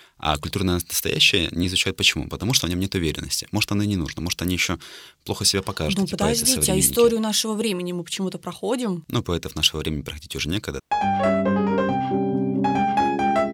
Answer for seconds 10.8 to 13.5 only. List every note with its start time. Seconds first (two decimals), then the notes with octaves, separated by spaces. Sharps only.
10.91 G#5
11.01 G2 G5
11.19 C#5
11.23 G3 C#4 G4 E5
11.45 G2 C5
11.56 G#4
11.67 G3 C#4 G4 A#4
11.78 C5
11.88 C3 G5
12.10 G3 C#4 G4
12.32 C3
12.54 G3 C#4 G4
12.64 G#5
12.75 G#3 G5
12.97 C#4 F4 G#4 G#5
13.19 G#3 G5
13.36 E5